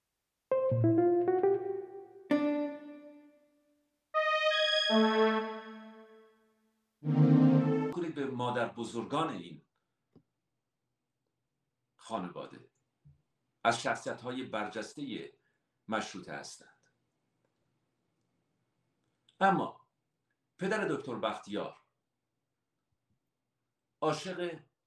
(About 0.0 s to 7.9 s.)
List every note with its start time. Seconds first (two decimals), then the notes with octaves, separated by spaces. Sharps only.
0.52 C5
0.72 A#2
0.84 E4
0.98 F4
1.28 F#4
1.43 G4
2.31 D4
4.14 D#5
4.50 G#6
4.89 A3
7.01 D3 D#3 A#3 C4
7.54 A4